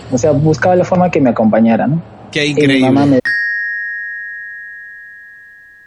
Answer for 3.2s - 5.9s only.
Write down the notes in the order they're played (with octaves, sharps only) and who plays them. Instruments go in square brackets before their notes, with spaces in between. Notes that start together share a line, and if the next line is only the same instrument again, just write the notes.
[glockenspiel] G#6 A#6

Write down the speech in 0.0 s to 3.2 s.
O sea, buscaba la forma que me acompañara, ¿no? Qué Y mi mamá me increíble.